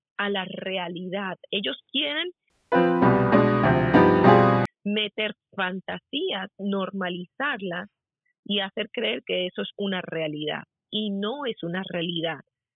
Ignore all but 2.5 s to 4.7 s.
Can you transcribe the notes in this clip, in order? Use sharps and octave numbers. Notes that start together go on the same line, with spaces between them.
F3 C4 F4 B4
C2 B2 G3 B3
B2 G#3 D4
D2 C3 F3
G2 F3 B3 D#4 G4
B2 G3 C4 F4 G#4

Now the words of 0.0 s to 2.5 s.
a la realidad. Ellos quieren